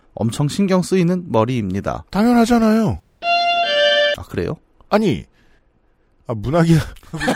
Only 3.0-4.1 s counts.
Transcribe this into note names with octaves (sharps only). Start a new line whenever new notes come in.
F5
D5 G6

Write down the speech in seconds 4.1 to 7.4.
아 그래요? 아니, 아, 문학이,